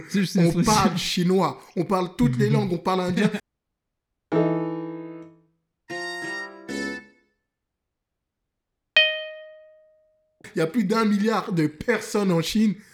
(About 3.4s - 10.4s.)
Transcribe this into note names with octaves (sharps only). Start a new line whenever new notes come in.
E3 D#4 A4
F3 F4 A#5
G3 E4
C#2 B3 A4
D#5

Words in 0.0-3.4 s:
C'est juste une on expression. parle chinois, on parle toutes les langues, on parle indien.